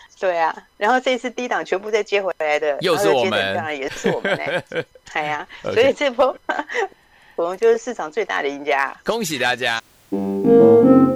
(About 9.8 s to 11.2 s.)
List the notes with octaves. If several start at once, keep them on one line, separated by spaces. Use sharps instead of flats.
G2
G#1 A#3
A2
F#1 C4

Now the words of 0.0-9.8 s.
对啊。然后这次低档全部再接回来的，又是我们，当然也是我们哎，哎呀，所以这波。我们就是市场最大的赢家，恭喜大家！